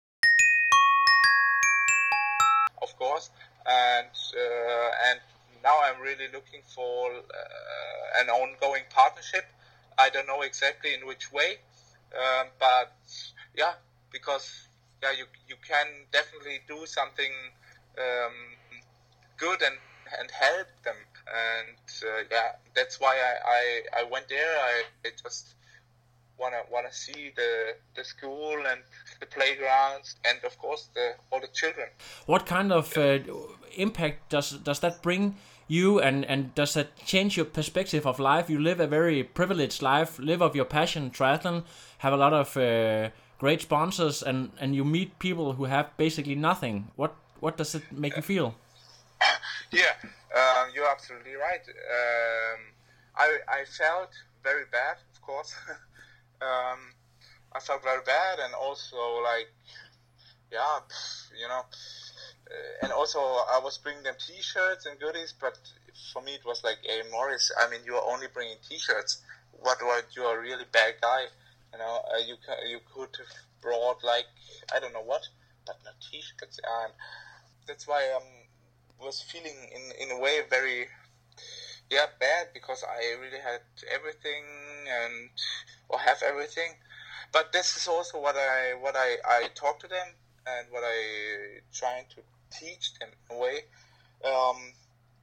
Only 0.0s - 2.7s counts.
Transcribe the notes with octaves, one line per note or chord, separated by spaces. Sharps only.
A#6
D#7
C#6
A#6
G#6
D7
E7
G#5
E6